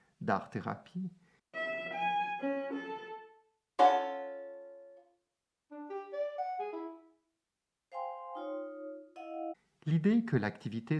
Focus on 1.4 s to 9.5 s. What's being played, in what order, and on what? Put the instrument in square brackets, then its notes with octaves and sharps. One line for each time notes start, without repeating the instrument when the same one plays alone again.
[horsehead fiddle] E5
G#5
C#4
A4
[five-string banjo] C#4 F4 A4 F#5
[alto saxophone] D4
G4
D5
F#5
G#4
E4
[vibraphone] C5 F5 G5 G#5 C6
D#4 F4 C#5
E4 D#5 F5 F#5